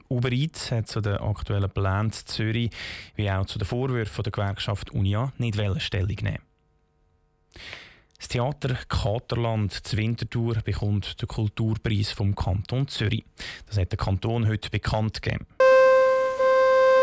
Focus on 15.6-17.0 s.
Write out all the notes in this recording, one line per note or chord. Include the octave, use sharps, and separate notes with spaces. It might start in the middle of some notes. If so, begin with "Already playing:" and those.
Already playing: C5
C5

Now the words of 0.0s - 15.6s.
Uber Eats hat zu den aktuellen Plänen in Zürich wie auch zu den Vorwürfen der Gewerkschaft Unia nicht Stellung nehmen. Das Theater Katerland zu Winterthur bekommt den Kulturpreis vom Kanton Zürich. Das hat der Kanton heute bekannt gegeben.